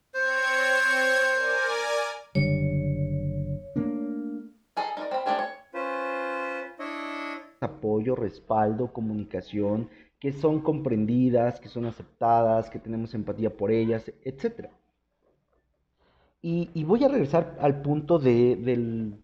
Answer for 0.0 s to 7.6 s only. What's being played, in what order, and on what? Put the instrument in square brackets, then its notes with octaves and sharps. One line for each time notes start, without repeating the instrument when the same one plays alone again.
[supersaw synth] C4 C#5 G#6 [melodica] C5
[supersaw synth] A#4 D5 G#5
[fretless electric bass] F#1 D3 G3 [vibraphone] C#5
[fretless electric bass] A3 A#3 D4
[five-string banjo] D#4 G#4 A4 D#5
D#4 A#4 D5
C4 B5
A3 C4 D4 G4 G#4
C#5
[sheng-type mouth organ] C#4 F4 B4 C5
D4 E4 C#5 D#5